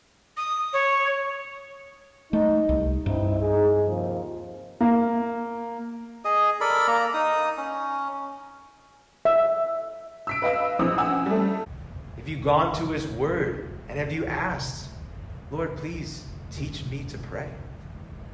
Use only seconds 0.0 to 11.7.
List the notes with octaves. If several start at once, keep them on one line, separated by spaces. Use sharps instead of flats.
D#6
C#5
A3 D#4
C2
G2 C4 D#4 E4
D#4 G#4
D#2 C3 F3
A#3
G#4 D#5
A4 A#4 D5 B5
A#3 A#5
D#4 D#6
C#4
E5
E6 B6 D7
B4 D#5 F5 E6
A#1 E3 C4 D#6 E6
F#5 G#5 D#6 E6
C#4
G3 A3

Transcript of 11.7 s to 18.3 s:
Have you gone to His Word? And have you asked, Lord, please Teach me to pray.